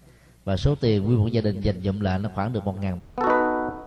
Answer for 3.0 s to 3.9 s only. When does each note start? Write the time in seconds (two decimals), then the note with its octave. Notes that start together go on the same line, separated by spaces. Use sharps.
3.18 B3
3.21 A4
3.24 F#4
3.27 D#4
3.30 B4